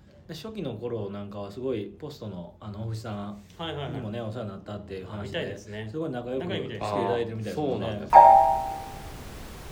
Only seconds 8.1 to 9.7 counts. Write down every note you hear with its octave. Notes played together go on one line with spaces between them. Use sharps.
D5 E5 G5 G#5 A#5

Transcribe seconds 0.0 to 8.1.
初期の頃なんかはすごいポストのあの大藤さんはいはいはい。にもねお世話になったっていう話ですね。ごい仲良く仲していただいてるみたいですね。